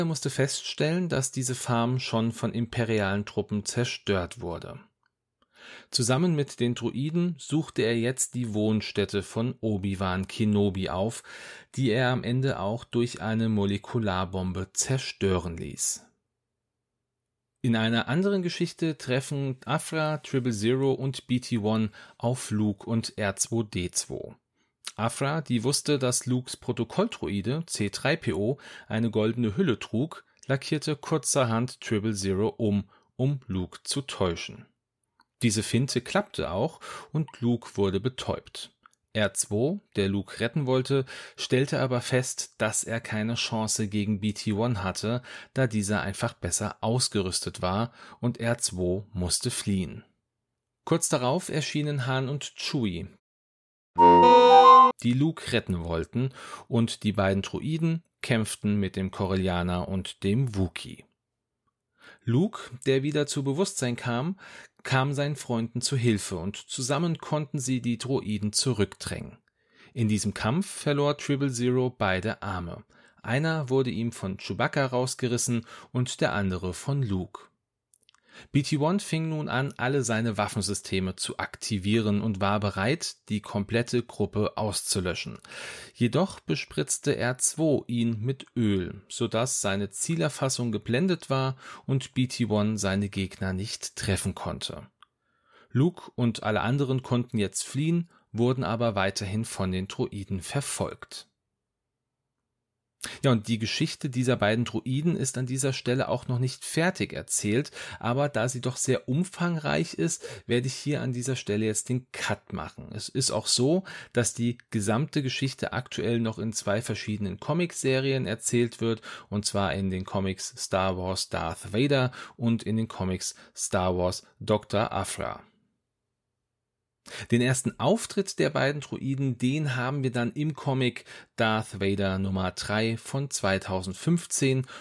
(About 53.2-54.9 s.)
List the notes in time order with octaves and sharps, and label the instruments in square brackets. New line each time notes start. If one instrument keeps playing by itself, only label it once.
[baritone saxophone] F2 [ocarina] A#5
[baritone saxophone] B3
[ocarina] G5
C6